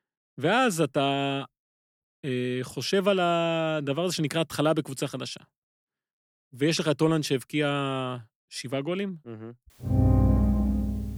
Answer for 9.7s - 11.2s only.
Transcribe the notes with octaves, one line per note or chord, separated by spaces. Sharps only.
B1 E2 G2 G#3 C4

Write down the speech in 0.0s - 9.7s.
ואז אתה אה, חושב על הדבר הזה שנקרא התחלה בקבוצה חדשה. ויש לך את הולנד שהבקיע שבעה גולים, מהמם.